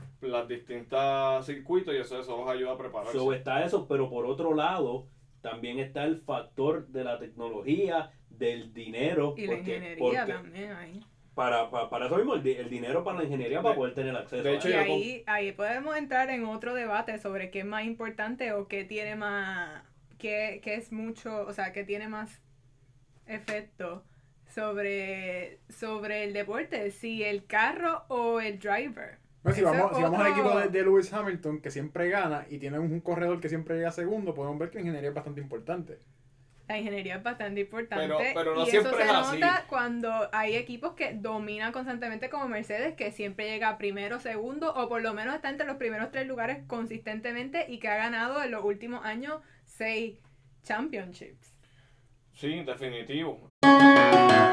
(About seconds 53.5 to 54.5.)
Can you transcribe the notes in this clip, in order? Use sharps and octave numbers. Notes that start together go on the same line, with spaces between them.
C#4
C#4
B2
F#4
A2